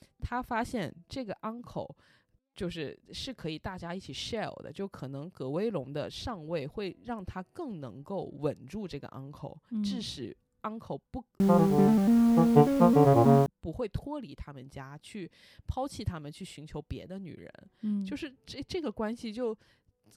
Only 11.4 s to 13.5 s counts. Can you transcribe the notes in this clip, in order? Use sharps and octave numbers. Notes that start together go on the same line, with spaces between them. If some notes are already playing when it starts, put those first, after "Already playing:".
Already playing: G3
F3
E3
D3
G3
A3
G3
A#3
E3
D3
C#4
F3 A#3
D3 C#4
C#3
A#2
C#3 A#3